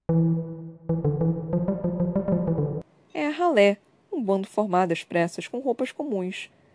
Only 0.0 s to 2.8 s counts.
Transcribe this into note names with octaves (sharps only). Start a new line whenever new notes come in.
E3
E3
D3
E3
F3
G3
F3
F3
G3
G3
F3
E3
D3